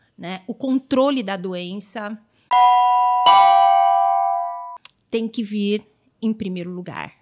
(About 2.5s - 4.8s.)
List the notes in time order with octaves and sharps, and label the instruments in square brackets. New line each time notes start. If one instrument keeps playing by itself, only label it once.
[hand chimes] F#5 B5
[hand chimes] F5 G5 D6 [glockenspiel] B5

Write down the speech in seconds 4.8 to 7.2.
tem que vir em primeiro lugar.